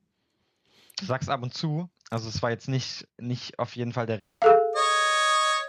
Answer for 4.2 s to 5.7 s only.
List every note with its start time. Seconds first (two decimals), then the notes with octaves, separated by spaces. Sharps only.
4.42 G#4 A4 F5
4.76 C#5 D#5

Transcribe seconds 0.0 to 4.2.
Du sagst ab und zu, also es war jetzt nicht, nicht auf jeden Fall der